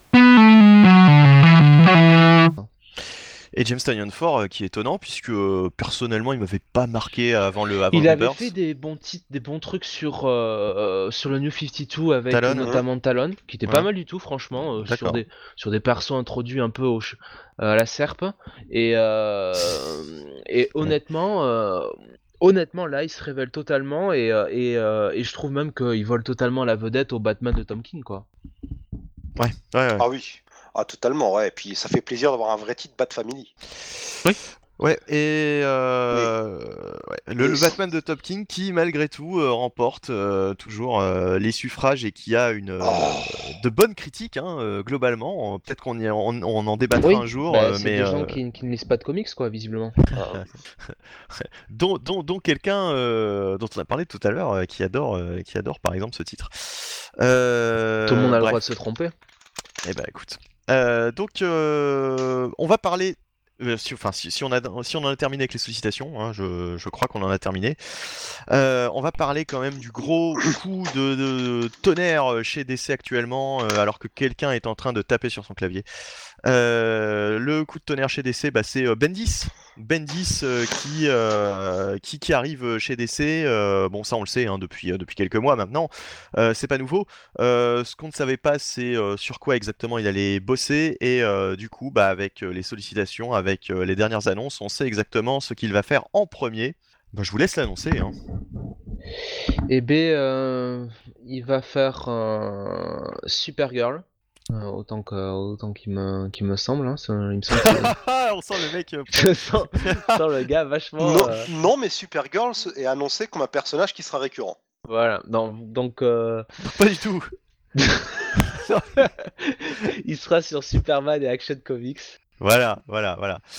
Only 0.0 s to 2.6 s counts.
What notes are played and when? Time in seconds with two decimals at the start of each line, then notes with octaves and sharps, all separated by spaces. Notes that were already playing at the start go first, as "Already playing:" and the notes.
0.14 B3
0.37 A3
0.60 G#3
0.84 F#3
1.08 D3
1.25 C#3
1.43 E3
1.61 D3
1.79 E3
1.86 F#3
1.95 E3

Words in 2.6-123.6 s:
hein. Et James Tynion Ford, euh, qui est étonnant, puisque euh, personnellement, il m'avait pas marqué avant le avant Il le avait fait des bons titres, des bons trucs sur euh, sur le New 52 avec Talon, euh, notamment Talon, qui était Ouais. pas mal du tout franchement, euh, sur des sur des persos introduits un peu au euh, à la serpe et euh, et honnêtement euh, honnêtement là il se révèle totalement et euh, et, euh, et je trouve même qu'il vole totalement la vedette au Batman de Tom King quoi. Ouais, ouais, ouais. Ah oui, ah, totalement, ouais. Et puis ça fait plaisir d'avoir un vrai titre Bat Family. Ouais, et euh, ouais, le, Batman de Top King qui, malgré tout, euh, remporte euh, toujours euh, les suffrages et qui a une euh, Oh. de bonnes critiques, hein, euh, globalement. Peut-être qu'on y- on, on en débattra Oui, un jour, Bah, euh, c'est mais des gens qui, qui ne lisent pas de comics quoi visiblement. Dont, dont, dont quelqu'un euh, dont on a parlé tout à l'heure, euh, qui adore, euh, qui adore par exemple ce titre. Euh, Tout le monde a le droit de se tromper. Eh ben écoute. Euh, donc euh, on va parler. euh, si, enfin, si, on a, si on en a terminé avec les sollicitations, hein, je, crois qu'on en a terminé. Euh, on va parler quand même du gros coup de, de tonnerre chez DC actuellement, alors que quelqu'un est en train de taper sur son clavier. Euh, le coup de tonnerre chez DC, bah, c'est euh, Bendis. Bendis euh, qui, qui, arrive chez DC. bon, ça on le sait hein, depuis, depuis quelques mois maintenant. C'est pas nouveau. Ce qu'on ne savait pas, c'est sur quoi exactement il allait bosser. Et du coup, bah, avec les sollicitations, avec les dernières annonces, on sait exactement ce qu'il va faire en premier. Bah, je vous laisse l'annoncer. Hein. Et B, euh, il va faire Supergirl. Euh, autant que autant qu'il me qu'il me semble hein, ça- il me semble que on sent le mec. euh, je sens, je sens le gars vachement non, euh, non, mais Supergirl est annoncé comme un personnage qui sera récurrent. voilà donc, donc euh, pas du tout. il sera sur Superman et Action Comics Voilà, voilà, voilà.